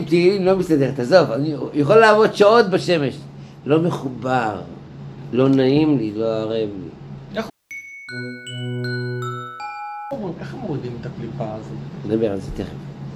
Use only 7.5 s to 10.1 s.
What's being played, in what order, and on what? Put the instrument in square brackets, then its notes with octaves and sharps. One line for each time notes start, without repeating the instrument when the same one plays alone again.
[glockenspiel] C#7
[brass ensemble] B2 [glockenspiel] F#6
[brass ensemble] B2 [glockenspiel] F#7
[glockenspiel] F#6
E6
G#5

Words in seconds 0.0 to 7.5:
עם תהילים לא מסתדר, תעזוב, אני יכול לעבוד שעות בשמש, לא מחובר, לא נעים לי, לא ערב לי. איך